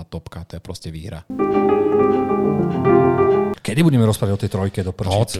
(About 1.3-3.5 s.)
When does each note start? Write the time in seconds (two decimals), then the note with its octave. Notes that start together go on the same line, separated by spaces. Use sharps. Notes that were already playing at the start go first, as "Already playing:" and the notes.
Already playing: C4
1.39 D#3 G4
1.54 D4 G4
1.68 D4 G#4
1.84 D#3
1.92 G#4
1.98 C4 G4
2.13 C4
2.29 G#3 G4
2.44 D3
2.59 F3
2.74 C3
2.85 G4
2.89 C3 F4
3.04 C3
3.18 G#3 G4
3.34 G#3